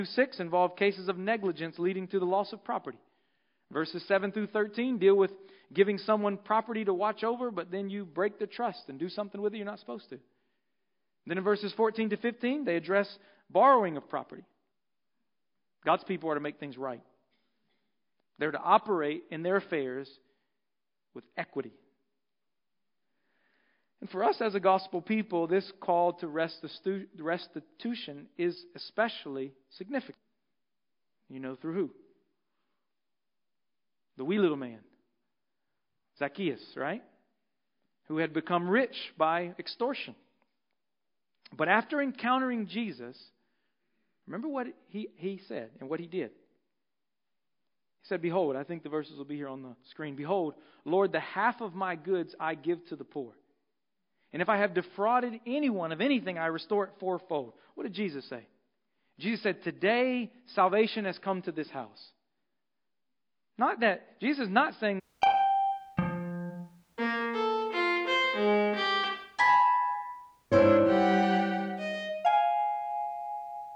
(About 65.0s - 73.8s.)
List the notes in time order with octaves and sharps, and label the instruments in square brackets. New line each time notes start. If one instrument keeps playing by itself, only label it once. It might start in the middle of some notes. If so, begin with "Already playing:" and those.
[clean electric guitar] G5
F3
[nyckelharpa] A#3
A4
F4
C5
G#3
G4
[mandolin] G#5 A5 B5
[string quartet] G#2 D4 [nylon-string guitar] E4 C5 C#5
[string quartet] G3 G4 F#5
D#5
[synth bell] F5 G#5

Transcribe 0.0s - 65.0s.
6 involve cases of negligence leading to the loss of property. Verses 7 through 13 deal with giving someone property to watch over, but then you break the trust and do something with it you're not supposed to. Then in verses 14 to 15, they address borrowing of property. God's people are to make things right. They're to operate in their affairs with equity. And for us as a gospel people, this call to restitution is especially significant. You know through who? The wee little man, Zacchaeus, right? Who had become rich by extortion. But after encountering Jesus, remember what he, he said and what he did. He He said, Behold, I think the verses will be here on the screen. Behold, Lord, the half of my goods I give to the poor. And if I have defrauded anyone of anything, I restore it fourfold. What did Jesus say? Jesus said, Today salvation has come to this house. Not that, Jesus is not saying